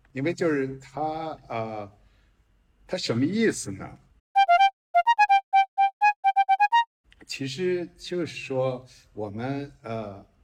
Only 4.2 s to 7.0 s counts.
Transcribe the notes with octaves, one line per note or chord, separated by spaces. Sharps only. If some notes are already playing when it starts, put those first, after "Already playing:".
G5
F5
G5
F5
A#5
G#5
G5
G5
G5
G#5
G5
G5
G5
G#5
A#5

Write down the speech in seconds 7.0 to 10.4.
其实就是说我们呃